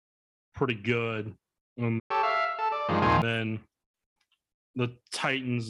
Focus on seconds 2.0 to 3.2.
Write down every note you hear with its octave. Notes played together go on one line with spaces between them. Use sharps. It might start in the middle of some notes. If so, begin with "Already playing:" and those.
G4 A4 C#5
E5 F5
A4
D5
G2 D#3 F3 G#3
D#2 A#2 D#3 F3 C4 G#5